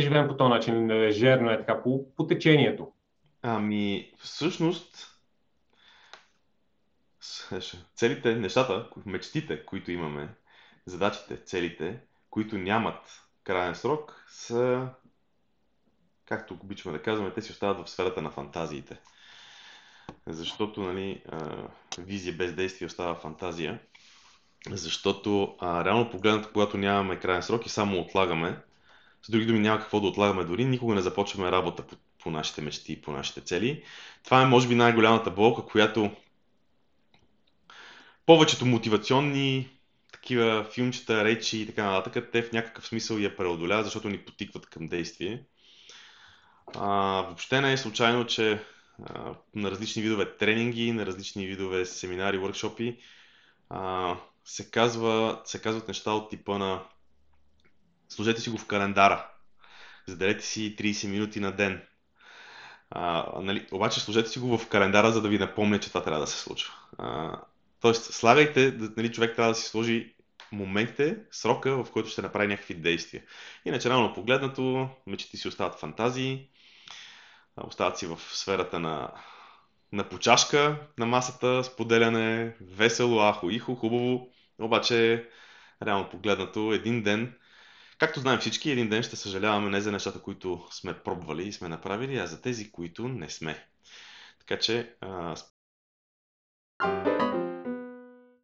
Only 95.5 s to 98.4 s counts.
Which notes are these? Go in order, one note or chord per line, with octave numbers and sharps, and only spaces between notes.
F#2 G4 C6 F6
D4 D#4 G#4 A4 B4 C5
G#3 B3 C#5 D#5 B5
F3 C4
B3